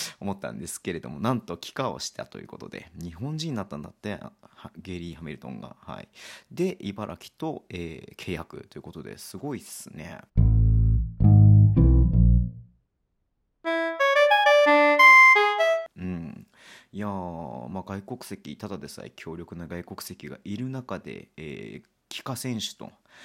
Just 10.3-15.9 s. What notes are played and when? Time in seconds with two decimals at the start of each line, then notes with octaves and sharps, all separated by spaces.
10.37 A1
11.20 G#1 G#2
11.76 B1 E3 C4
12.13 A#1
13.66 E4
14.00 C#5
14.16 D5
14.31 G#5
14.46 D5
14.67 D4
14.99 C6
15.35 G#4
15.59 E5